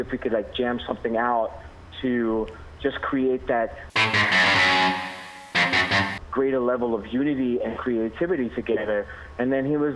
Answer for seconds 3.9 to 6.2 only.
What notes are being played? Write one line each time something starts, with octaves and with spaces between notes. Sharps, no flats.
A2
G#2
F#2
G2
F#2
F2
F#2
G2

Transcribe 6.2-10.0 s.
greater level of unity and creativity together." And then he was